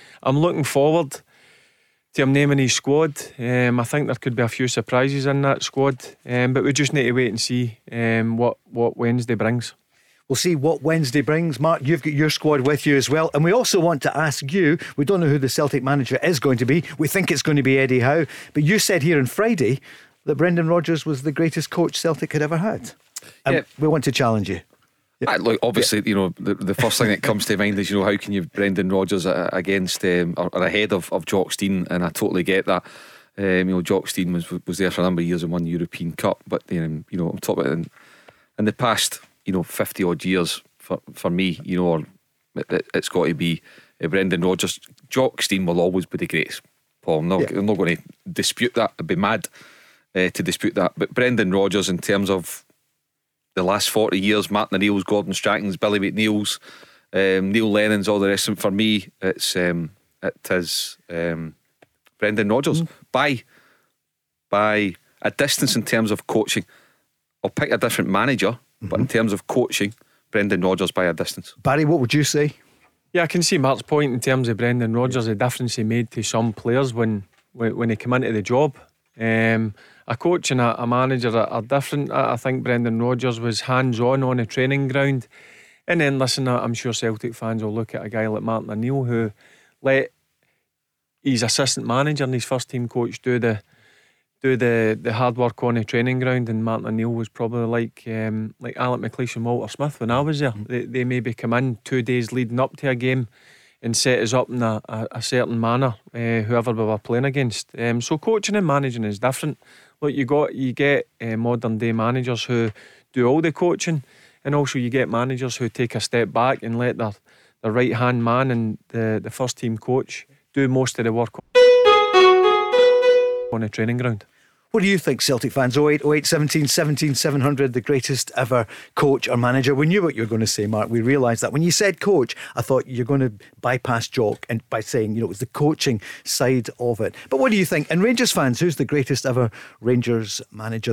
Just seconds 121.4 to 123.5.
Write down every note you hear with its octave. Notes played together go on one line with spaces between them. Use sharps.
B4
G#4
F#4
G#4
B4
B4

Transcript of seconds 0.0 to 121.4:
I'm looking forward to him naming his squad. Um, I think there could be a few surprises in that squad, um, but we just need to wait and see um, what, what Wednesday brings. We'll see what Wednesday brings. Mark, you've got your squad with you as well. And we also want to ask you we don't know who the Celtic manager is going to be. We think it's going to be Eddie Howe. But you said here on Friday that Brendan Rodgers was the greatest coach Celtic had ever had. And yeah. we want to challenge you. I, look, obviously, yeah. you know, the, the first thing that comes to mind is, you know, how can you Brendan Rodgers against um, or, or, ahead of, of Jock Stein? And I totally get that. Um, you know, Jock Stein was was there for a number of years and won the European Cup. But, um, you know, I'm talking about in, in the past, you know, 50 odd years for, for me, you know, it, has got to be uh, Brendan Rodgers. Jock Stein will always be the greatest. Paul, I'm not, yeah. I'm not going to dispute that. I'd be mad uh, to dispute that. But Brendan Rodgers, in terms of the last 40 years, Martin O'Neill's, Gordon Strachan's, Billy McNeill's, um, Neil Lennon's, all the rest. And for me, it's um, it is um, Brendan Rodgers mm. by by a distance in terms of coaching. I'll pick a different manager. But in terms of coaching, Brendan Rodgers by a distance. Barry, what would you say? Yeah, I can see Mark's point in terms of Brendan Rodgers, the difference he made to some players when when, when he came into the job. Um, a coach and a, a manager are, are different. I, I, think Brendan Rodgers was hands on on a training ground. And then, listen, I'm sure Celtic fans will look at a guy like Martin O'Neill who let his assistant manager and his first team coach do the do the, the hard work on the training ground. And Martin O'Neill was probably like um, like Alec McLeish and Walter Smith when I was there. Mm-hmm. They, they maybe come in two days leading up to a game and set us up in a, a, a certain manner, uh, whoever we were playing against. Um, so coaching and managing is different. Look, you got you get uh, modern day managers who do all the coaching, and also you get managers who take a step back and let their the right hand man and the the first team coach do most of the work